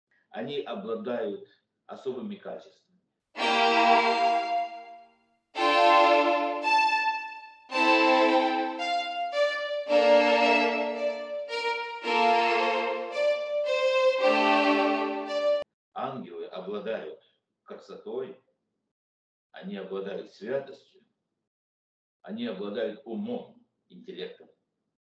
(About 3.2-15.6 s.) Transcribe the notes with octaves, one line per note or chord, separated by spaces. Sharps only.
A#3 E4 G4 G5
F5
D4 F4 A4 G5
A5
C4 E4 A4 A5
G5
F5
D5
A#3 D4 A4 D5
E5
D5
A#4
A#3 F4 A4 A#4
C5
D5
C5
A3 D4 G4
D5